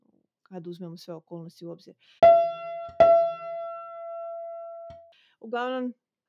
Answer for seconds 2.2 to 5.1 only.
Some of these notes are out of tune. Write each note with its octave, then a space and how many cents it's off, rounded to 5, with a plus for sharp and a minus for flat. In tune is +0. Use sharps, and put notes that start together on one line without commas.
E5 +45
E5 +35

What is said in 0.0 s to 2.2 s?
kad uzmemo sve okolnosti u obzir.